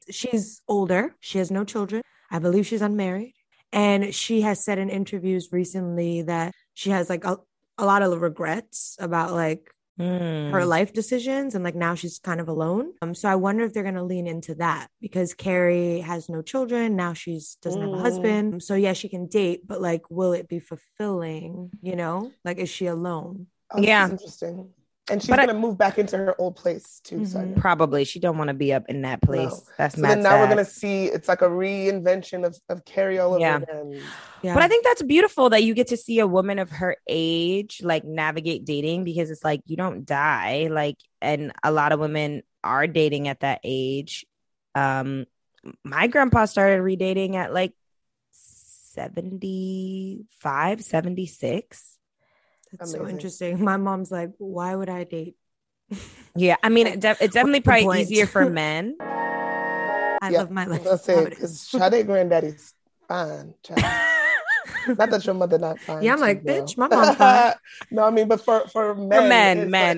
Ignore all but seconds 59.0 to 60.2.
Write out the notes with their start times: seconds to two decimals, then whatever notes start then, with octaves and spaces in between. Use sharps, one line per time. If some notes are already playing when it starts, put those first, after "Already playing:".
Already playing: F2 D#3 F#3 A#3 C#4
59.08 G#5
59.13 A#5
59.85 A#2 G#3 C#4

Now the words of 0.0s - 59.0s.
She's older. She has no children. I believe she's unmarried. And she has said in interviews recently that she has like a, a lot of regrets about like Mm. her life decisions and like now she's kind of alone. Um, so I wonder if they're gonna lean into that because Carrie has no children now. She's doesn't have a Mm. husband, so yeah, she can date, but like, will it be fulfilling? You know, like is she alone? Oh, Yeah. interesting. And she's But gonna move back into her old place too. So I Mhm. know. Probably she don't want to be up in that place. No. That's So mad then now we're gonna see it's like a reinvention of, of Carrie all over Yeah. again. Yeah, But I think that's beautiful that you get to see a woman of her age like navigate dating because it's like you don't die like and a lot of women are dating at that age. Um my grandpa started redating at like 75, 76. That's so interesting. My mom's like, why would I date? Yeah, I mean it def- it's definitely What's probably point? easier for men.